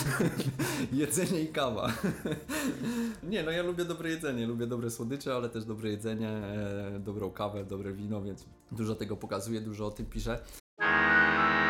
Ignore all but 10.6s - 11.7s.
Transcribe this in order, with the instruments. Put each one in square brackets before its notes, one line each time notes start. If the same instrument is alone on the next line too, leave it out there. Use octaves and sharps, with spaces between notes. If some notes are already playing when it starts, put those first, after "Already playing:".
[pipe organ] E2 D#3 G#3 D#4 [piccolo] G#6
[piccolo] F#6
E6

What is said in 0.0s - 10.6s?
jedzenie i kawa. nie, no ja lubię dobre jedzenie, lubię dobre słodycze, ale też dobre jedzenie, e, dobrą kawę, dobre wino, więc dużo tego pokazuję, dużo o tym piszę.